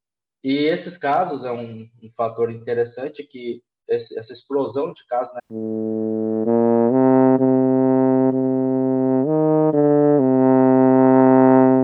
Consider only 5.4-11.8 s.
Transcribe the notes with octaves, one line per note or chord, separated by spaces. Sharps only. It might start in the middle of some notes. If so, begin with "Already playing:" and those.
A2
A#2
C3
C3
C3
D#3
D3
C3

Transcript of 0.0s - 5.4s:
e esses casos é um, um fator interessante que esse, essa explosão de casos na